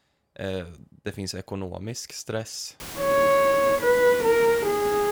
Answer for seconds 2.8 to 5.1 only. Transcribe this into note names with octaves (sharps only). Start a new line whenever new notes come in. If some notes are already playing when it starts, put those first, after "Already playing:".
C#5
B4
A#4
G#4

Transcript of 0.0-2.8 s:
Eh, det finns ekonomisk stress.